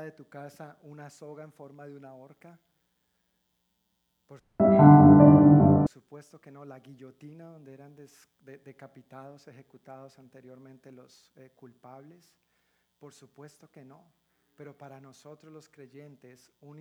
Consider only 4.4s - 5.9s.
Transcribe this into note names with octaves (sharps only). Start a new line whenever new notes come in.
G3 E5
D3
G2
D3 D5
D3
G2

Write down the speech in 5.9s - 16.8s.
supuesto que no, la guillotina donde eran decapitados, ejecutados anteriormente los eh, culpables. Por supuesto que no. Pero para nosotros los creyentes, un